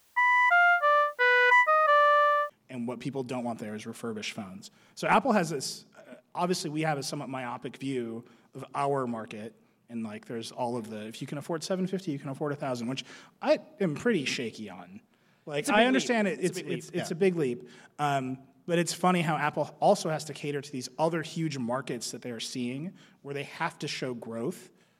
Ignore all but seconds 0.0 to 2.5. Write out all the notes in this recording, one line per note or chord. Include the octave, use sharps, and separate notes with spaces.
B5
F5
D5
B4
B5
D#5
D5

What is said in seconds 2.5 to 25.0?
And what people don't want there is refurbished phones. So Apple has this. Uh, obviously, we have a somewhat myopic view of our market. And like, there's all of the. If you can afford 750, you can afford a 1,000, which I am pretty shaky on. Like, I leap. understand it. It's It's a big it's, leap. it's a big leap. Um, but it's funny how Apple also has to cater to these other huge markets that they are seeing, where they have to show growth.